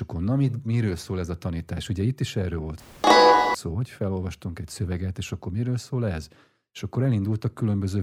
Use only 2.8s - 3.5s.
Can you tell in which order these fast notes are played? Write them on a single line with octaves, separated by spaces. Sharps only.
G#4 F#4 B4